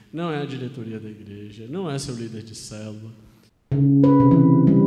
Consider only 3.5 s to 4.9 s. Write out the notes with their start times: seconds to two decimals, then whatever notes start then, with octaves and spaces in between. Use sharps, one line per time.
3.72 C#3
4.04 B4
4.20 C3
4.31 E3
4.67 G3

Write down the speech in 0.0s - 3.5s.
Não é a diretoria da igreja. Não é seu líder de célula.